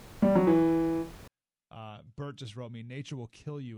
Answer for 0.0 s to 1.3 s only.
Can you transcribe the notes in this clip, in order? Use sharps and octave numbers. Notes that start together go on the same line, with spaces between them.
G3
F#3
E3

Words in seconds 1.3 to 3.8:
Uh, Bert just wrote me, "Nature will kill you